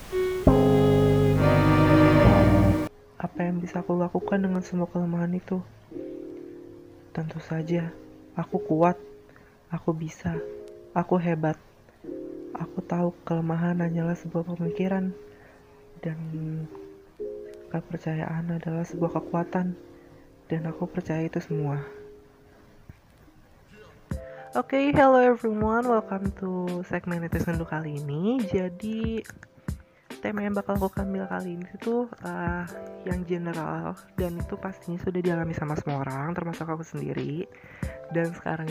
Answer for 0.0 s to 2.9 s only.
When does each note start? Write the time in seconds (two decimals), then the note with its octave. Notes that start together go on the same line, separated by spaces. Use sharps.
0.12 F#4
0.46 G1 C4 G#4
1.40 B2 D#3 D#4 D5
2.24 A#1 G2